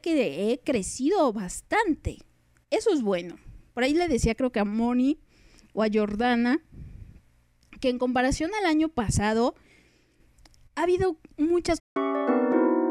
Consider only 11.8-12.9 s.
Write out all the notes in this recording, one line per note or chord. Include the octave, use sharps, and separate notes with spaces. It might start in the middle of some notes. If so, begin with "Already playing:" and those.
C#4 G4 E5 C#6
D5
B3 C4 D#4 A#4 B4
B3 D#4 E4 F#4 C5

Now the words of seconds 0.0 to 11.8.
que he crecido bastante. Eso es bueno. Por ahí le decía creo que a Moni o a Jordana que en comparación al año pasado ha habido muchas